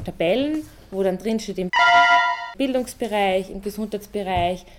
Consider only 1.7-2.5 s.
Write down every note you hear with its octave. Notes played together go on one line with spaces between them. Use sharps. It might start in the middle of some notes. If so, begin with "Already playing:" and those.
F5 A#5 B5